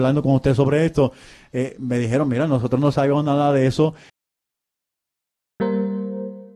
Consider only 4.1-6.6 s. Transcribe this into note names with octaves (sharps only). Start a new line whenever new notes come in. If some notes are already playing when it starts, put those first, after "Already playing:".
G3 A#3 A#4 C5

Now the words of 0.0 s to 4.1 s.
hablando con usted sobre esto, eh, me dijeron, mira, nosotros no sabemos nada de eso,